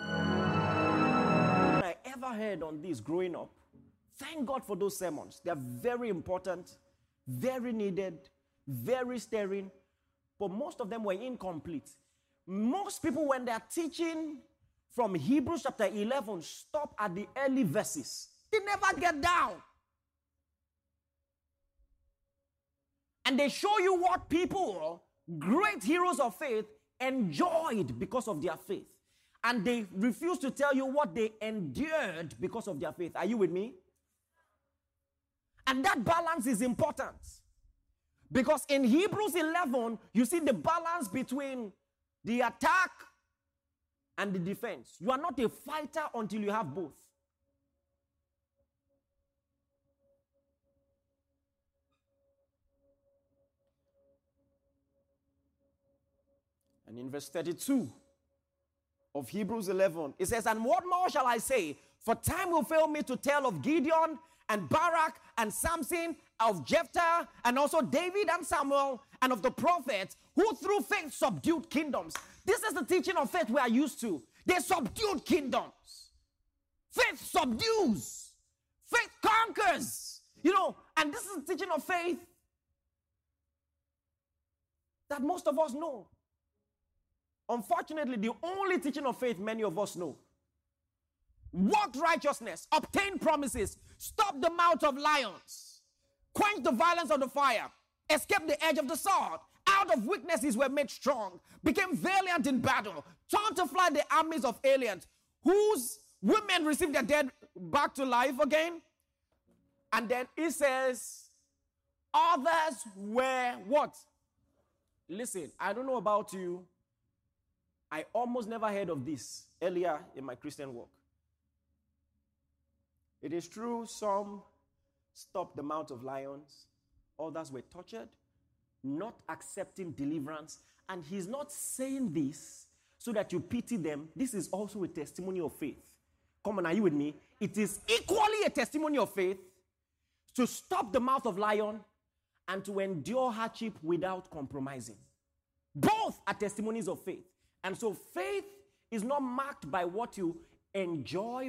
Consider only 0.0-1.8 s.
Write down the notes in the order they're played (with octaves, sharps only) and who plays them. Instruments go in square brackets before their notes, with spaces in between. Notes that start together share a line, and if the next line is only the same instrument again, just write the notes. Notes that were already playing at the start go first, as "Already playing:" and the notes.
Already playing: [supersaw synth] F#2 E3 G#3 F#6
G#2 D#3 A3 E6
E2 D#3 G#3
E2 B2 F#3
D#2 D#3 F#3 C#4 E6